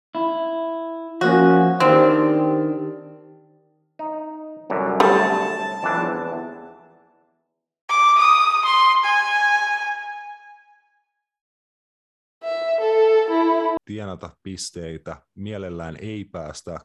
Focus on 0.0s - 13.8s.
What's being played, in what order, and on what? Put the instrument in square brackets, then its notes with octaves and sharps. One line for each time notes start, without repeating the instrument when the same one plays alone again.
[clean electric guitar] E4
[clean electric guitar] F3 A#3 C#4 [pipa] F#4
[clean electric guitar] D#3 D4 G4 [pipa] C4
[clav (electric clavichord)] D#4
C2 F#2 D3
[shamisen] G3 A3 [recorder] A5
[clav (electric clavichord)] F2 E3 D4
E2
[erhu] D6
D#6
C6
G#5
[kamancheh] E5
A4
E4